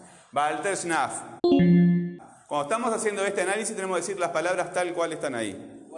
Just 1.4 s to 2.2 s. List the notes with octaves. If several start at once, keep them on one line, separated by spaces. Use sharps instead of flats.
F4
C#4
F3